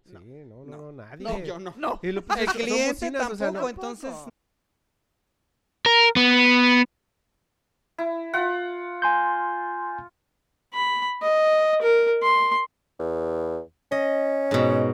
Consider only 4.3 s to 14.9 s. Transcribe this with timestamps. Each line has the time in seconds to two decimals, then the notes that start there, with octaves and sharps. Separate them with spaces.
5.86 A#4
6.16 B3
7.98 E4
8.33 F4 F#5
9.02 G#5 C6 G6
10.74 B5
11.22 D#5
11.82 A#4
12.22 C6
12.99 E2
13.92 C#4 D#5
14.51 G#2 B2